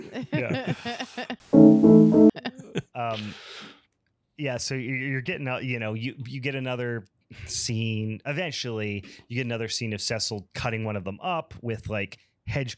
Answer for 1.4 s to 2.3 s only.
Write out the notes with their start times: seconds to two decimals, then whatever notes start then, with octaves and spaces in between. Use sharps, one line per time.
1.53 D#3 A3 C#4
1.83 E3 A3 D#4
2.12 A3 D#4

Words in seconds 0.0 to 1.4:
that.